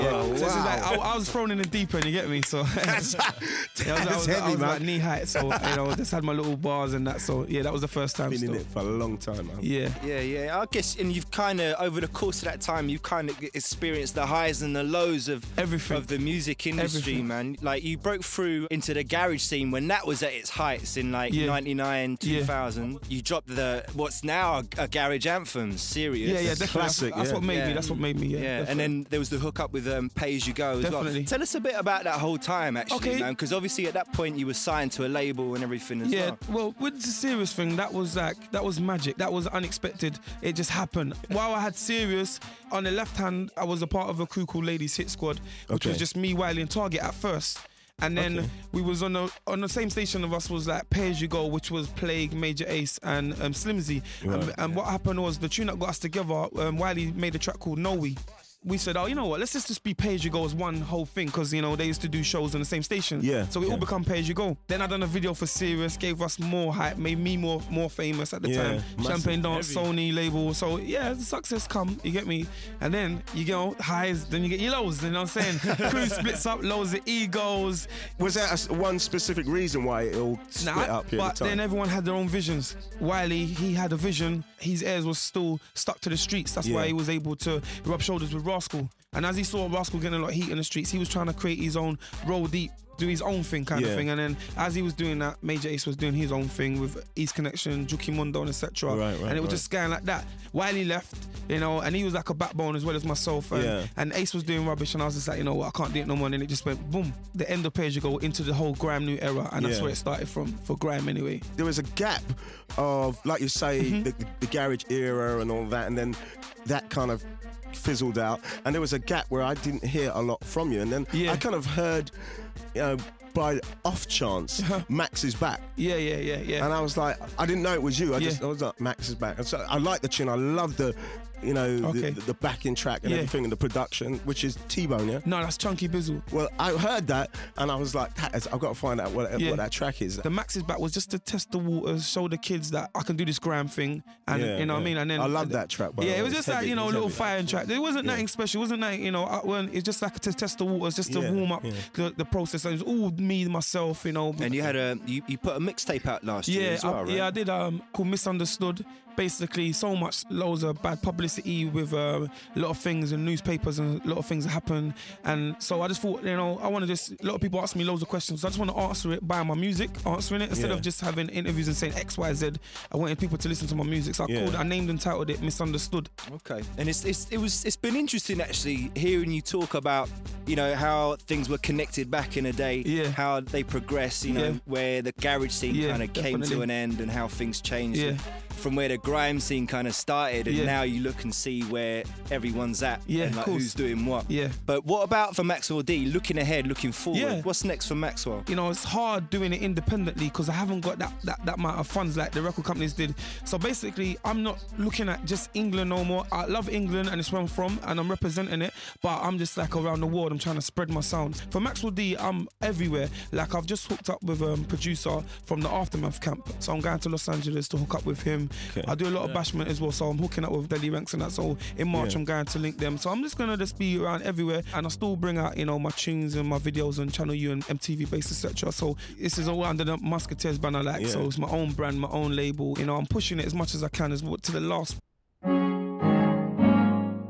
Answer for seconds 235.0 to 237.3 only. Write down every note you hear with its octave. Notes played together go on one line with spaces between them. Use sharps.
F#3 C#4 G#4
G#2 D#3 F#3 C#4 G#4
G#2 F#3 A#3 C#4